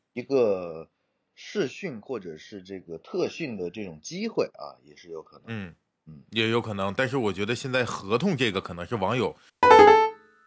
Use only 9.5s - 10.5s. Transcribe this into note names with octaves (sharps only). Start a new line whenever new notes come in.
B4
A4
G#4
A4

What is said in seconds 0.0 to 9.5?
一个试训或者是这个特训的这种机会啊，也是有可能。嗯。也有可能，但是我觉得现在合同这个可能是网友